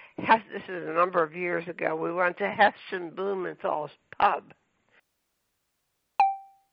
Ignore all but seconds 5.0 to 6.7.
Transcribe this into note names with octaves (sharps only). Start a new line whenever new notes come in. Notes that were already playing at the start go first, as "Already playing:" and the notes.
G5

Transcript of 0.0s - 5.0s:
Hes- this is a number of years ago. We went to Heston Blumenthal's pub,